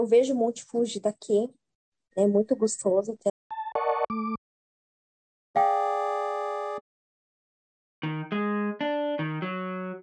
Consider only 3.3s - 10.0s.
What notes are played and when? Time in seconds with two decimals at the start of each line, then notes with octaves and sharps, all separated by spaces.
3.51 A5
3.75 A#4 D5 D#5 F#5 A5 C#6
4.10 A3 D6
5.56 G#4 D5 F5 G5
8.03 D#3
8.32 G#3
8.81 D4
9.19 D#3
9.42 F#3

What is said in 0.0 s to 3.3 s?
eu vejo o Monte Fuji daqui, é muito gostoso ter